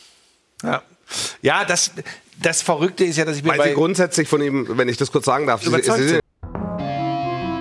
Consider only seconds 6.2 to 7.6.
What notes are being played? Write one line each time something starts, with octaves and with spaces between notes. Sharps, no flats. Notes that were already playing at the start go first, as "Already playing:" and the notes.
E1 E2
A1 G2 F3 G#3
C#3 C4 C#4 D5 F5
E4
C3 F4
F#1 F#3 E4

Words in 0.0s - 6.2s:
Ja, ja das, das Verrückte ist ja, dass ich mir Weil bei sie grundsätzlich von ihm, wenn ich das kurz sagen darf, sie, sie sind sind.